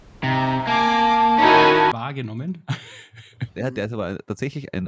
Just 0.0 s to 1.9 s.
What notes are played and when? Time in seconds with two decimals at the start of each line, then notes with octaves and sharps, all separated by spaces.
0.24 C3 D#4
0.67 A#3 G#5 A5 D6
1.38 D#3 C#4 D#4 E4 F#4 A4 G#5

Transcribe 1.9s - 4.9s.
wahrgenommen. ja, der ist aber tatsächlich ein,